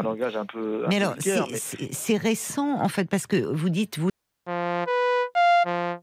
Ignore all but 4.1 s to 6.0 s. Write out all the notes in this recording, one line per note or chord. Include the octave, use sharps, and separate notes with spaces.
F3
B4
F5
F3